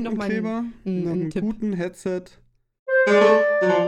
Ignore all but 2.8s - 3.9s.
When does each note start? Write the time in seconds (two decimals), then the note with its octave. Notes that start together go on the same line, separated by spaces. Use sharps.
2.88 C5
3.07 G#3 D5
3.21 A3
3.62 F#3
3.69 F3